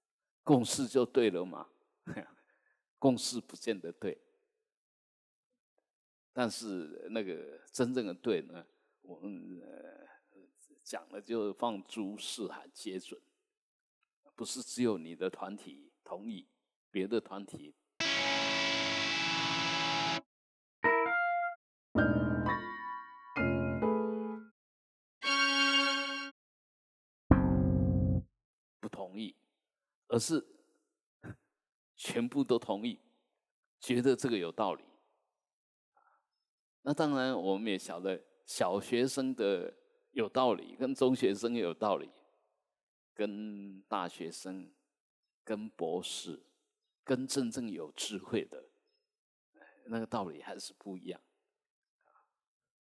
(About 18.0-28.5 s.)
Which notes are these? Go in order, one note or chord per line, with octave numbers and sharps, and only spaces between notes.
C#4 E4
E4 A#4
F5
E1 A1 D4 D#4 F6 G6
B5 C#6 A6 A#6
F1 A#2 C#4 F6 C7 D#7
A3 G#4 B4
C#4 C#6 F6 G6
F#1 B1 F#2 C4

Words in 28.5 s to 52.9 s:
不同意，而是全部都同意，觉得这个有道理。那当然，我们也晓得小学生的。有道理，跟中学生有道理，跟大学生、跟博士、跟真正有智慧的，那个道理还是不一样。